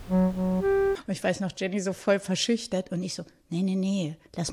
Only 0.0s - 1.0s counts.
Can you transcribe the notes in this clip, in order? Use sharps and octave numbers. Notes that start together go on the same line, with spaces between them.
F#3
F#3
G4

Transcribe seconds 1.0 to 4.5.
Und ich weiß noch, Jenny so voll verschüchtert und ich so, nee, nee, nee, lass